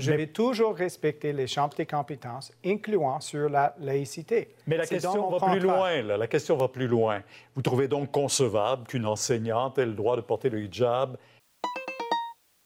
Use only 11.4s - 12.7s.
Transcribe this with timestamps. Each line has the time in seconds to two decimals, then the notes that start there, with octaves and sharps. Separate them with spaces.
11.64 B5
11.76 C5
11.88 C5
12.00 A#4
12.11 A#5